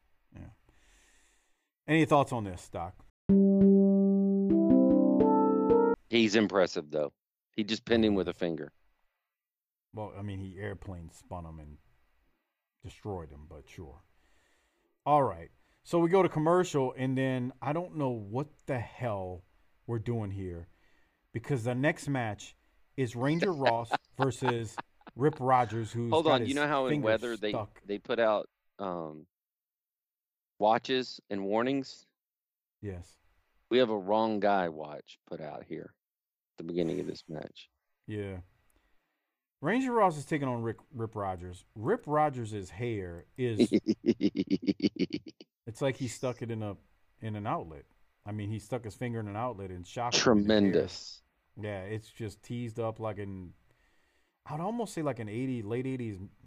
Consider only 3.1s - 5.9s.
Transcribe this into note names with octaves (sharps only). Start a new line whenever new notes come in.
G3
G3
E4
C4
D4
A4
A#4